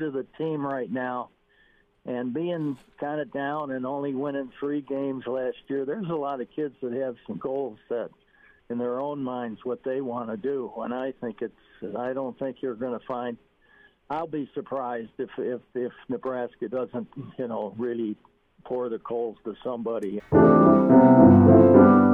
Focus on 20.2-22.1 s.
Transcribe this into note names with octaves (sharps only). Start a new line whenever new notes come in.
F2 E3 A3 D4 G4
G3 C4 E4
C3 G3 B3
G2 F3 B3 E4
D3 F3 C4 E4
G3 B3 D4